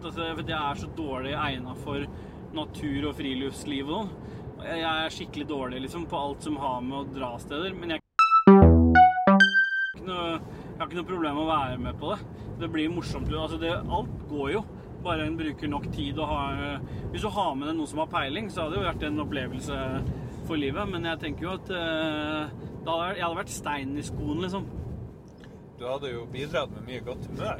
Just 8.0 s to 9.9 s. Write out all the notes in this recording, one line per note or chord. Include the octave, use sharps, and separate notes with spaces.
E6
G3
E2
F#5
G3
G6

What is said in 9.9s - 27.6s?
er ikke noe, jeg har ikke noe problem med å være med på det. Det blir morsomt. Altså, det, alt går jo. Bare en bruker nok tid og har Hvis du har med deg noen som har peiling, så hadde det jo vært en opplevelse for livet. Men jeg tenker jo at eh, da hadde jeg hadde vært stein i skoen, liksom. Du hadde jo bidratt med mye godt humør.